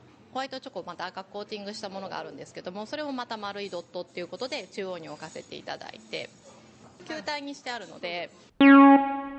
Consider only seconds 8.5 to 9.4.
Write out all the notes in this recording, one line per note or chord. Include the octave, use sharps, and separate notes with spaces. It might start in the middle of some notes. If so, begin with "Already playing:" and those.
C#4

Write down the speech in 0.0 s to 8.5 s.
ホワイトチョコまた赤コーティングしたものがあるんですけどもそれもまた丸いドットっていうことで中央に置かせていただいて球体にしてあるので